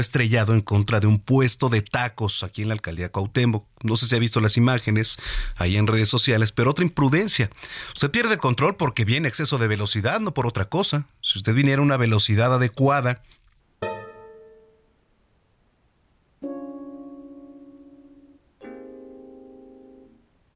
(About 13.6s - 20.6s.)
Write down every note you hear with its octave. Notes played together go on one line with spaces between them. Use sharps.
A4 D#5
C#4 D4 F4 C#5
A#3 C4 D#4 G4 G#4 C5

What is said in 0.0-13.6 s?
estrellado en contra de un puesto de tacos aquí en la alcaldía Cuauhtémoc. No sé si ha visto las imágenes ahí en redes sociales, pero otra imprudencia. Usted pierde el control porque viene exceso de velocidad, no por otra cosa. Si usted viniera a una velocidad adecuada,